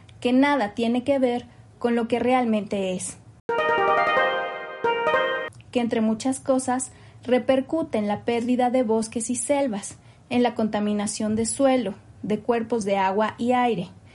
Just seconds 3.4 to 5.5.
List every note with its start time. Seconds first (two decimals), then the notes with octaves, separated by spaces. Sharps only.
3.49 A#4
3.58 D#5
3.69 A#4
3.78 G4
3.88 D#5
3.97 F5
4.07 D#5
4.17 C5
4.84 A#4
5.07 D#5
5.14 C5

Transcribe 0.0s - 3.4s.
que nada tiene que ver con lo que realmente es,